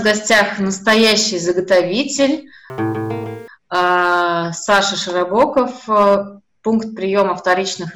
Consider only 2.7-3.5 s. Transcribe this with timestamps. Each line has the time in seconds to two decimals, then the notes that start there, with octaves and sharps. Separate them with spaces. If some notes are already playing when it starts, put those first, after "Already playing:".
Already playing: C3
2.78 A2
2.95 A2
3.10 A#3
3.26 A#3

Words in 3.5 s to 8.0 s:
а, Саша Широбоков, а, пункт приема вторичных